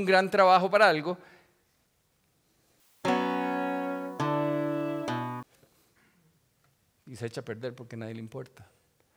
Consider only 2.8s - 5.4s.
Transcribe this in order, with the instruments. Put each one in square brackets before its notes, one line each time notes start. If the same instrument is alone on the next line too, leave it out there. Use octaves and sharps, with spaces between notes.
[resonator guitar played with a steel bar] F#3 B3 [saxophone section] C#4
[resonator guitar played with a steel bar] D3 [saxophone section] D4 E4
[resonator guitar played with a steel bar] B2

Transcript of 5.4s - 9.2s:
y se echa a perder porque nadie le importa.